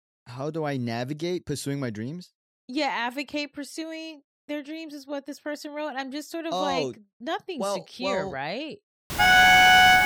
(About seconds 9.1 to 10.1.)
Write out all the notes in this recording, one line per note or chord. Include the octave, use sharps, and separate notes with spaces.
F#5 G#5